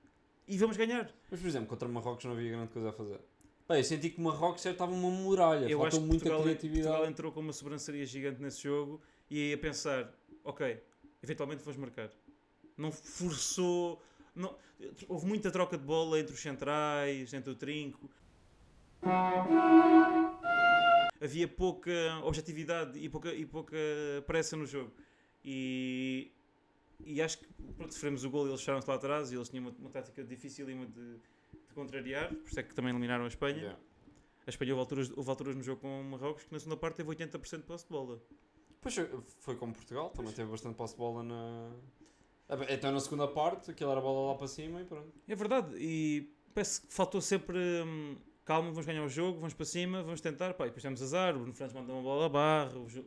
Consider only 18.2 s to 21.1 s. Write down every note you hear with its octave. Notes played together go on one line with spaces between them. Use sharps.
F#3
E4 F#4
F5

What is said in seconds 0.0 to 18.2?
e vamos ganhar. Mas, por exemplo, contra Marrocos não havia grande coisa a fazer. Bem, eu senti que Marrocos já estava uma muralha, Eu acho faltou que muita Portugal, criatividade. Portugal entrou com uma sobranceria gigante nesse jogo e a pensar: ok, eventualmente vamos marcar. Não forçou. Não, houve muita troca de bola entre os centrais, entre o trinco.